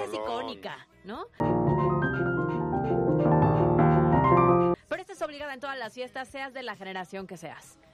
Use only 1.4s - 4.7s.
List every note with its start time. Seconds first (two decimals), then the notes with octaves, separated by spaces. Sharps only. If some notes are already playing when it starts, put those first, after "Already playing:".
Already playing: A#1 D#3 A#5
1.49 F3
1.66 D2 A#5
1.78 C6
1.84 F3
1.90 D#6
2.02 C2 G6
2.13 F6
2.19 F3
2.26 F6
2.37 D#3 C6
2.49 A#5
2.54 D#2
2.60 A5
2.72 C2 G5
2.84 A4
2.90 F3
2.96 A#4
3.07 D#3 C5
3.20 D5
3.25 D#2
3.32 A5
3.42 A#1 A5
3.60 F3
3.78 D#2
3.95 F3
4.12 C2 A#5
4.24 C6
4.31 F3
4.37 D6
4.48 F3 D#6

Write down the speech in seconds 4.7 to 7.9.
Pero esta es obligada en todas las fiestas, seas de la generación que seas.